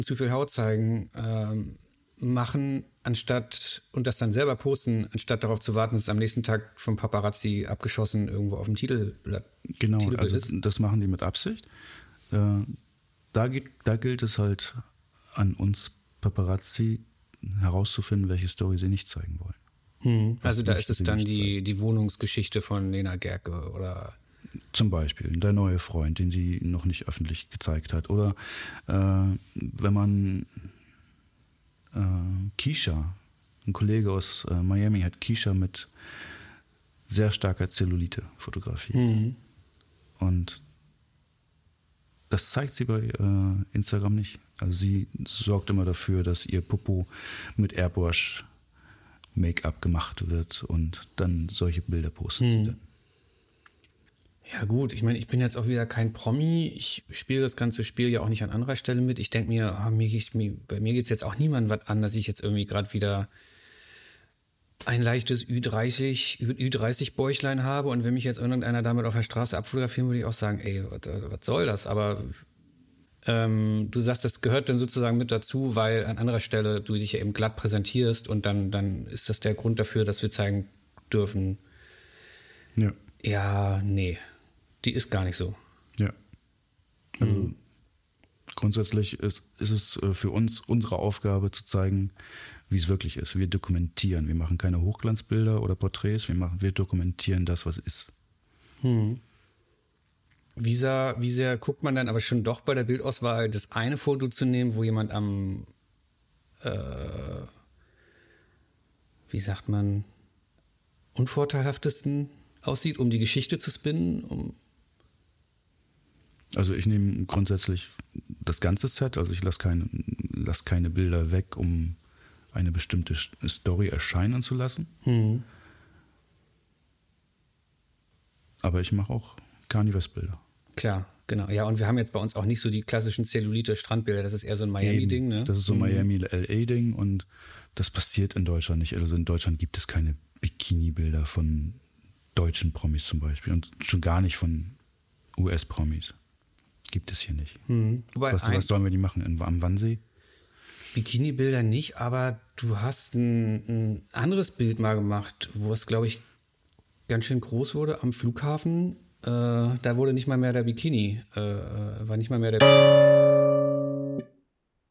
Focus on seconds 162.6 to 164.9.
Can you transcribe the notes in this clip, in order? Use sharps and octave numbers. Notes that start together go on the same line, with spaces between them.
C#3 C#4 D5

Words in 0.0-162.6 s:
zu viel Haut zeigen, ähm, machen, anstatt und das dann selber posten, anstatt darauf zu warten, dass es am nächsten Tag vom Paparazzi abgeschossen irgendwo auf dem Titelblatt Genau, Titelbild also ist. das machen die mit Absicht. Äh, da, da gilt es halt an uns Paparazzi herauszufinden, welche Story sie nicht zeigen wollen. Hm. Also da ist es dann die, die Wohnungsgeschichte von Lena Gerke oder Zum Beispiel der neue Freund, den sie noch nicht öffentlich gezeigt hat. Oder äh, wenn man äh, Keisha, ein Kollege aus äh, Miami hat Keisha mit sehr starker Zellulite fotografiert. Mhm. Und das zeigt sie bei äh, Instagram nicht. Also sie sorgt immer dafür, dass ihr Popo mit Airbrush Make-up gemacht wird und dann solche Bilder postet. sie Hm. dann. Ja gut, ich meine, ich bin jetzt auch wieder kein Promi. Ich spiele das ganze Spiel ja auch nicht an anderer Stelle mit. Ich denke mir, ah, mir, mir, bei mir geht's jetzt auch niemandem was an, dass ich jetzt irgendwie gerade wieder ein leichtes Ü30, Ü- Ü30-Bäuchlein habe und wenn mich jetzt irgendeiner damit auf der Straße abfotografieren, würde ich auch sagen, ey, was, was soll das? Aber ähm, du sagst, das gehört dann sozusagen mit dazu, weil an anderer Stelle du dich ja eben glatt präsentierst und dann, dann ist das der Grund dafür, dass wir zeigen dürfen, Ja. ja, nee, die ist gar nicht so. Ja. Also grundsätzlich ist, ist es äh, für uns unsere Aufgabe zu zeigen, wie es wirklich ist. Wir dokumentieren. Wir machen keine Hochglanzbilder oder Porträts. Wir, machen, wir dokumentieren das, was ist. Wie sehr, wie sehr guckt man dann aber schon doch bei der Bildauswahl, das eine Foto zu nehmen, wo jemand am, äh, wie sagt man, unvorteilhaftesten aussieht, um die Geschichte zu spinnen? Um, Also ich nehme grundsätzlich das ganze Set. Also ich lasse keine, lass keine Bilder weg, um eine bestimmte St- Story erscheinen zu lassen. Aber ich mache auch Carnivores-Bilder. klar, genau. Ja, und wir haben jetzt bei uns auch nicht so die klassischen Zellulite-Strandbilder, das ist eher so ein Miami-Ding, ne? Das ist so ein Miami-LA-Ding und das passiert in Deutschland nicht. Also in Deutschland gibt es keine Bikini-Bilder von deutschen Promis zum Beispiel und schon gar nicht von US-Promis. Gibt es hier nicht. Wobei Was, was sollen wir die machen? In, am Wannsee? Bikini-Bilder nicht, aber du hast ein, ein anderes Bild mal gemacht, wo es, glaube ich, ganz schön groß wurde am Flughafen. Äh, da wurde nicht mal mehr der Bikini, äh, äh, war nicht mal mehr der